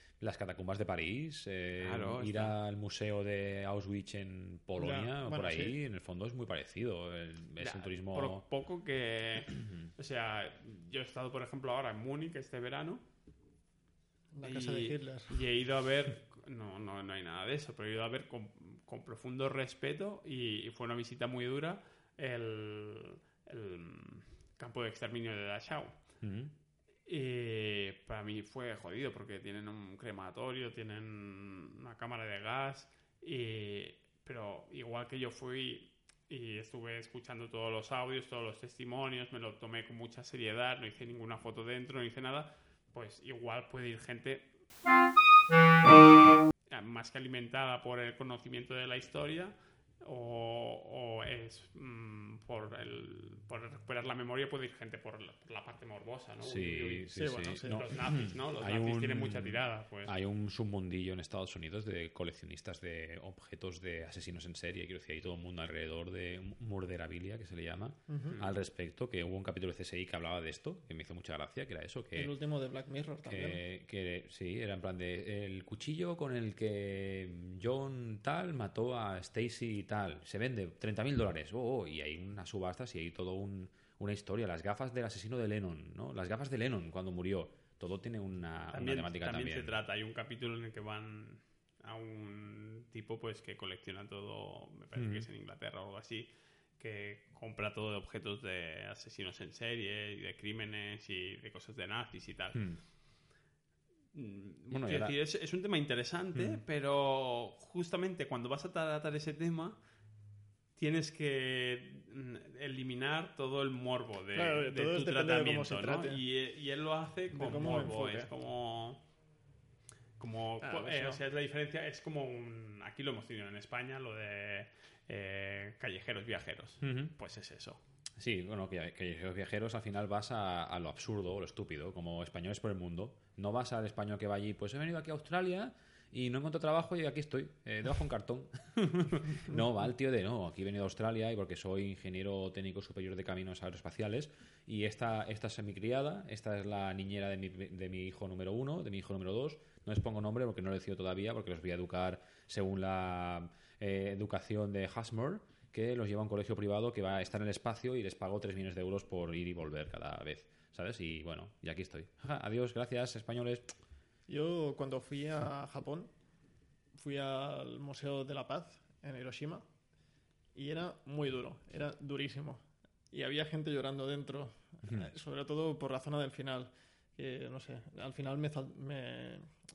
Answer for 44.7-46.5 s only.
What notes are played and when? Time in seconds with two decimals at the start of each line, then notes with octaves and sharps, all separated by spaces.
44.87 C4 F4 F5
45.17 D#6
45.52 E3
45.86 D#3 D6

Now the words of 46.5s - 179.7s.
eh, más que alimentada por el conocimiento de la historia o, o es mm, por, el, por recuperar la memoria puede ir gente por la, por la parte morbosa, ¿no? Sí, Uy, uy, uy. sí, Sí, bueno, sí. sí. No, Los nazis, ¿no? Los Hay nazis un- tienen mucha tirada, pues. Hay un submundillo en Estados Unidos de coleccionistas de objetos de asesinos en serie. Quiero decir, hay todo el mundo alrededor de murderabilia, que se le llama, al respecto. Que hubo un capítulo de CSI que hablaba de esto, que me hizo mucha gracia, que era eso, que... El último de Black Mirror también. que, que sí, era en plan de el cuchillo con el que John tal mató a Stacy y tal, se vende 30.000 dólares, oh, oh, y hay unas subastas y hay todo un- una historia, las gafas del asesino de Lennon, ¿no? Las gafas de Lennon cuando murió, todo tiene una, una también, temática también también. se trata. Hay un capítulo en el que van a un tipo pues que colecciona todo, me parece que es en Inglaterra o algo así, que compra todo de objetos de asesinos en serie y de crímenes y de cosas de nazis y tal. Hmm. Mm, Bueno, ahora- decir, es, es un tema interesante, pero justamente cuando vas a tratar ese tema tienes que mm, eliminar todo el morbo de, Claro, de todo tu depende de cómo se tratamiento, ¿no? Y, y él lo hace con morbo, es como... Como, Claro, eh, eso. o sea, es la diferencia, es como un... Aquí lo hemos tenido en España, lo de eh, callejeros viajeros. Pues es eso. Sí, bueno, que, que los viajeros al final vas a, lo absurdo lo estúpido, como españoles por el mundo. No vas al español que va allí, pues he venido aquí a Australia y no encuentro trabajo y aquí estoy, eh, debajo un cartón. no, va el tío de no, aquí he venido a Australia y porque soy ingeniero técnico superior de caminos aeroespaciales y esta, esta es mi criada, esta es la niñera de mi, de mi hijo número uno, de mi hijo número dos. No les pongo nombre porque no lo decido todavía, porque los voy a educar según la eh, educación de Hasmore que los lleva a un colegio privado que va a estar en el espacio y les pago 3 millones de euros por ir y volver cada vez, ¿sabes? Y bueno, y aquí estoy. Adiós, gracias, españoles. Yo cuando fui a Japón, fui al Museo de la Paz en Hiroshima y era muy duro, era durísimo. Y había gente llorando dentro, sobre todo por la zona del final. Que no sé, al final me, me,